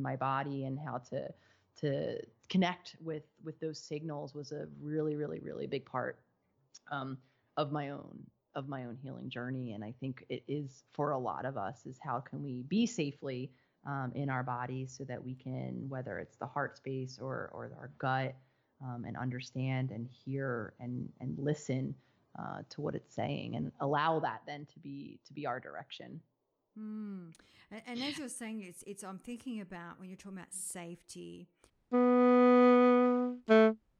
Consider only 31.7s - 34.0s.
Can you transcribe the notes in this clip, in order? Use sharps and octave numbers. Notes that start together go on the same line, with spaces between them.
B3
A3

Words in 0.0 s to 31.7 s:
my body and how to to connect with with those signals was a really really really big part um, of my own of my own healing journey. And i think it is for a lot of us is how can we be safely um, in our bodies so that we can whether it's the heart space or or our gut um, and understand and hear and and listen uh, to what it's saying and allow that then to be to be our direction Mm. And, and, as you're saying, it's it's I'm thinking about when you're talking about safety,